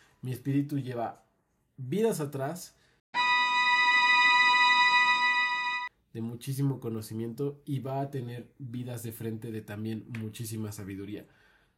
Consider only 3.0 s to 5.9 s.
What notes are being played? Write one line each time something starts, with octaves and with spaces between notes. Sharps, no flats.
B5 D#6